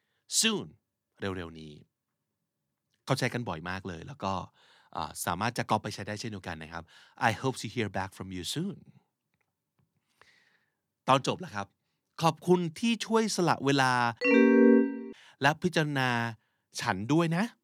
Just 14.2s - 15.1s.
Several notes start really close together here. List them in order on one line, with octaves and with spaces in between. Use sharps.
B4 C#4 A#4 A#3 G4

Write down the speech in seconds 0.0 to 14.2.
soon เร็วๆนี้เข้าใจกันบ่อยมากเลย แล้วก็สามารถจะกอบไปใช้ได้เช่นเดียวกันนะครับ I hope to hear back from you soon ตอนจบแล้วครับขอบคุณที่ช่วยสละเวลา